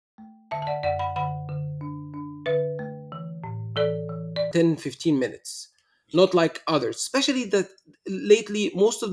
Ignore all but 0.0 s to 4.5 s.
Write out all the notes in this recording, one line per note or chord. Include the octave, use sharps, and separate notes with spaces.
A3
D3 E5 A5
A5
D5 F#5
F#2 D5 F#5
F#5 B5
D3 F#5 B5
D3
D4
D4
D3 B4 E5
A3
E3
A2
E3 A4 D5
E3
D5